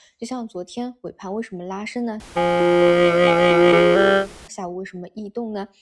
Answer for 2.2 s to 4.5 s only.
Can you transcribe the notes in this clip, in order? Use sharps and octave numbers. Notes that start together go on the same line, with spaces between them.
F3 G#5
F4
C5
D#5
G#5
F4
F3 G#4
G3